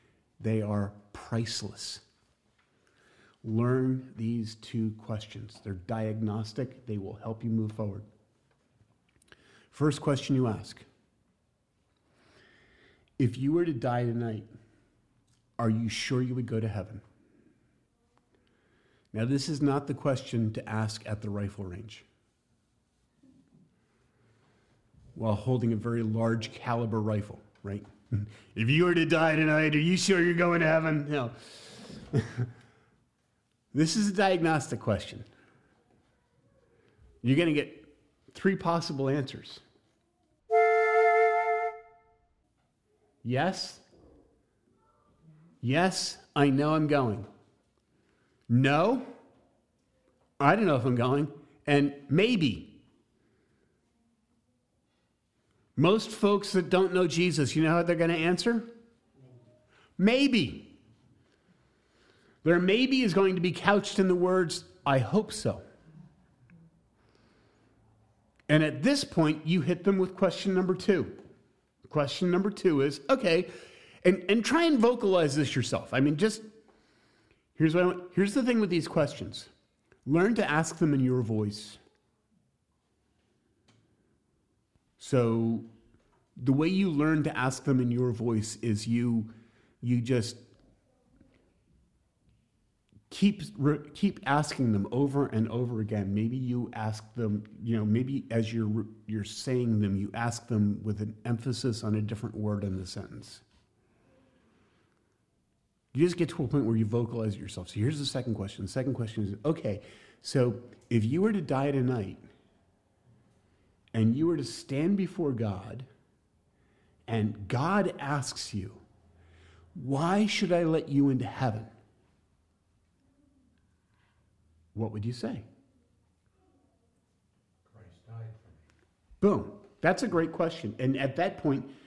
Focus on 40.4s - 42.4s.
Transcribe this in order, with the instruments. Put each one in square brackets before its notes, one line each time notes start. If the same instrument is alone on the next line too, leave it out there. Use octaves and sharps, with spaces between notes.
[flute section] A4 F5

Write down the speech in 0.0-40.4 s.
They are priceless. Learn these two questions. They're diagnostic, they will help you move forward. First question you ask If you were to die tonight, are you sure you would go to heaven? Now, this is not the question to ask at the rifle range while holding a very large caliber rifle, right? if you were to die tonight, are you sure you're going to heaven? No. this is a diagnostic question. You're going to get three possible answers